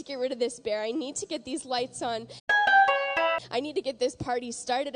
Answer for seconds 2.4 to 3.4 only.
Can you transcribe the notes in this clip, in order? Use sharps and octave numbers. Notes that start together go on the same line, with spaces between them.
G#5
G5
C#5
E4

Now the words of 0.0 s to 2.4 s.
to get rid of this bear. I need to get these lights on.